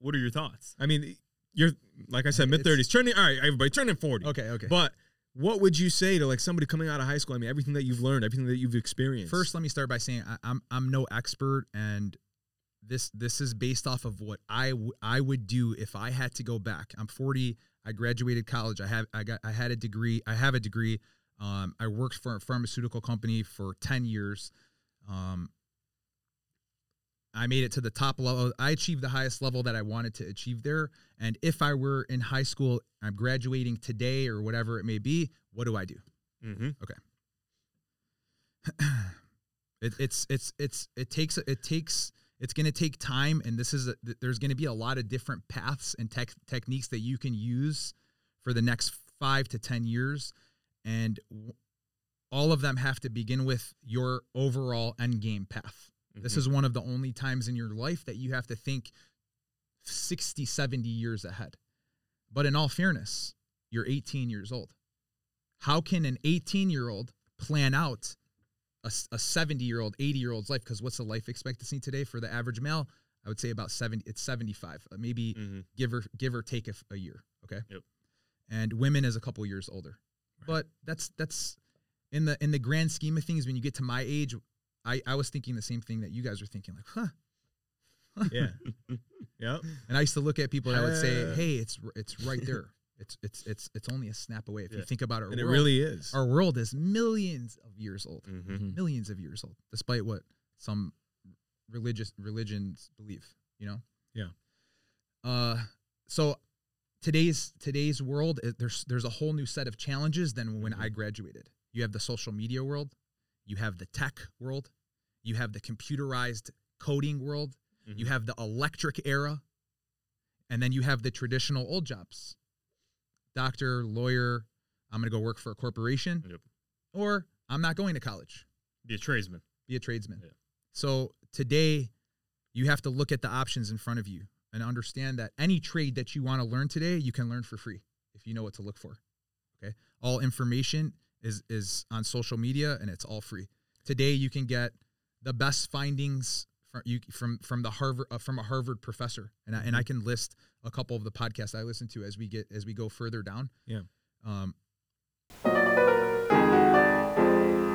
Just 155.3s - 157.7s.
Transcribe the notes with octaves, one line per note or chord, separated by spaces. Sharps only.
A#2 F#3 D#5
D5
D5
B4
A#4
F2 D#3 G#3 G#4
F#4
D5
F2 F3 G#3